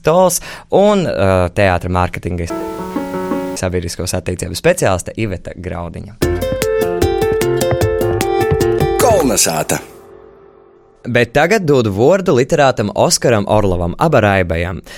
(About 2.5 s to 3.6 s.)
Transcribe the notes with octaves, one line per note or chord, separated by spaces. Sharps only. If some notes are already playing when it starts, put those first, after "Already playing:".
Already playing: F#3 E4 A4
A4
F#3
C#4
F#3
C#4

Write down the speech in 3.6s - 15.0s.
sabiedriskos attiecību speciāliste Iveta Graudiņa. Kolnesāta! Bet tagad dodu vārdu literātam Oskaram Orlovam Abaraibajam.